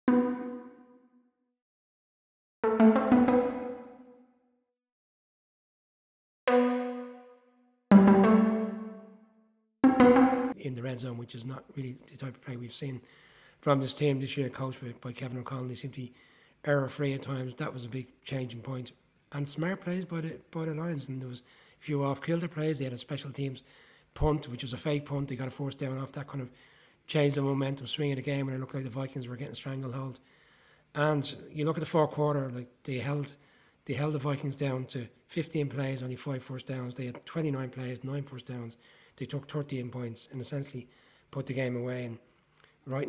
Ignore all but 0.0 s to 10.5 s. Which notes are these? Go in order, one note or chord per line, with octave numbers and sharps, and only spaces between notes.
B3
A3
A3
C4
B3
B3
B3
G3
G3
A3
C4
B3
C4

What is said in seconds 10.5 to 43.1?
in the red zone, which is not really the type of play we've seen from this team this year, coached by Kevin O'Connell. They seem to be error free at times. That was a big changing point. And smart plays by the by the Lions. And there was a few off kilter plays. They had a special teams punt, which was a fake punt. They got a force down off that kind of changed the momentum, swing of the game, and it looked like the Vikings were getting stranglehold. And you look at the fourth quarter, like they held, they held the Vikings down to 15 plays, only five first downs. They had 29 plays, nine first downs. They took 13 points and essentially put the game away. And right